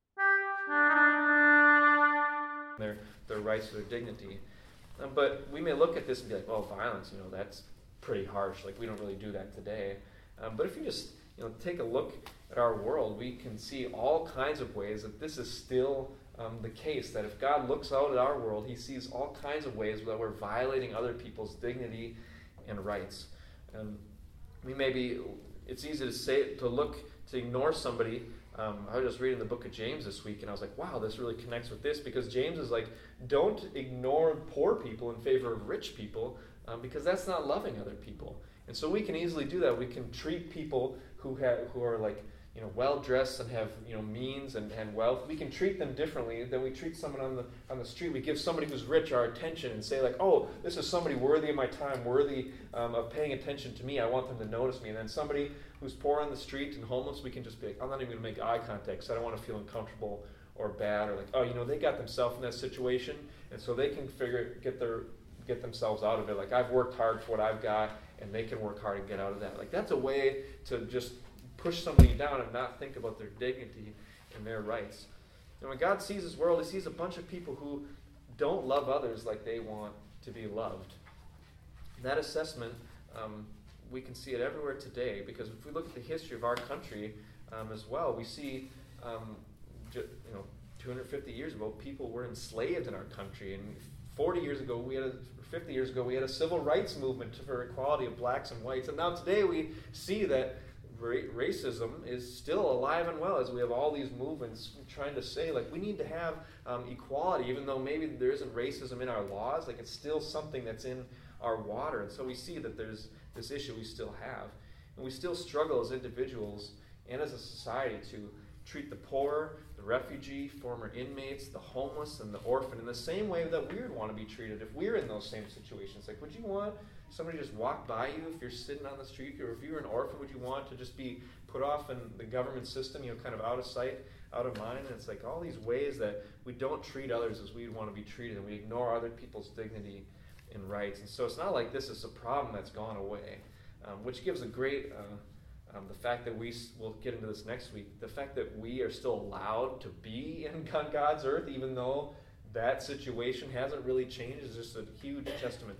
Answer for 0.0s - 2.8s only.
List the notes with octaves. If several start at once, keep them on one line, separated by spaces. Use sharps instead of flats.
G4
D4
D#4
D4
D4